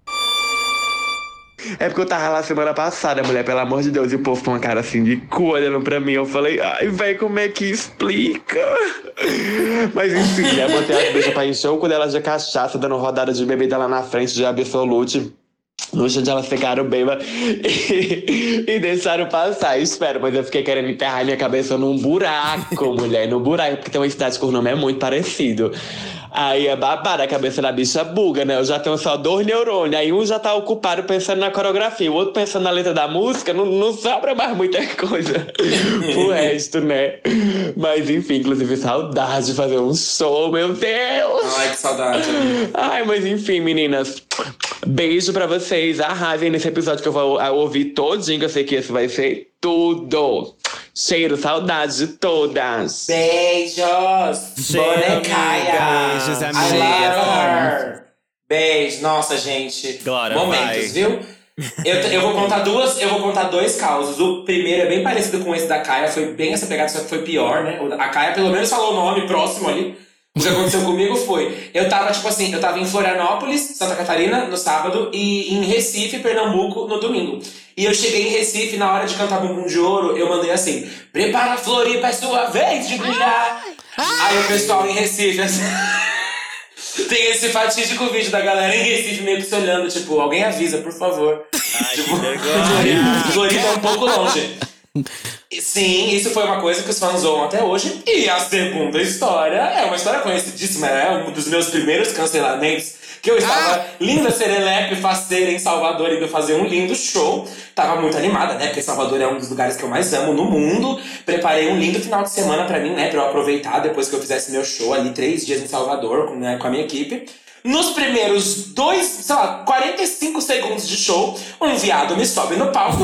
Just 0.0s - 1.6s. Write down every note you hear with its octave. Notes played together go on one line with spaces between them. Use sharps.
D6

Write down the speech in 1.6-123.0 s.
É porque eu tava lá semana passada, mulher, pelo amor de Deus, e o povo com uma cara assim de cu olhando pra mim. Eu falei, ai, velho, como é que explica? Mas enfim, né, botei a cabeça pra encher o cu dela de cachaça, dando rodada de bebida lá na frente de Absolute. Chão elas ficaram bêbadas e, e deixaram passar. Espero, mas eu fiquei querendo enterrar minha cabeça num buraco, mulher, num buraco, porque tem uma cidade com o nome é muito parecido. Aí é babada, a cabeça da bicha buga, né? Eu já tenho só dois neurônios. Aí um já tá ocupado pensando na coreografia, o outro pensando na letra da música, não, não sobra mais muita coisa pro resto, né? Mas enfim, inclusive, saudade de fazer um show, meu Deus! Ai, que saudade. Ai, mas enfim, meninas. Beijo pra vocês. Arrasem nesse episódio que eu vou ouvir todinho, que eu sei que esse vai ser tudo. Cheiro, saudade de todas. Beijos! Bonecaia! Beijos, amiga. her! Beijo! Nossa, gente. Glória, Momentos, vai. viu? Eu, eu vou contar duas, eu vou contar dois causos. O primeiro é bem parecido com esse da Caia, foi bem essa pegada, só que foi pior, né? A Caia pelo menos falou o nome próximo ali. O que aconteceu comigo foi, eu tava, tipo assim, eu tava em Florianópolis, Santa Catarina, no sábado, e em Recife, Pernambuco, no domingo. E eu cheguei em Recife, na hora de cantar Bumbum de Ouro, eu mandei assim, prepara Floripa, é sua vez de brilhar. Aí o pessoal em Recife, assim, tem esse fatídico vídeo da galera em Recife meio que se olhando, tipo, alguém avisa, por favor. tipo, Floripa- Floripa é um pouco longe. Sim, isso foi uma coisa que os fãs zoam até hoje. E a segunda história é uma história conhecidíssima, é um dos meus primeiros cancelamentos. Que eu estava linda, serelepe, faceira em Salvador, indo fazer um lindo show. Tava muito animada, né? Porque Salvador é um dos lugares que eu mais amo no mundo. Preparei um lindo final de semana pra mim, né? Pra eu aproveitar depois que eu fizesse meu show ali, três dias em Salvador, né, com a minha equipe. Nos primeiros dois, sei lá, 45 segundos de show, um viado me sobe no palco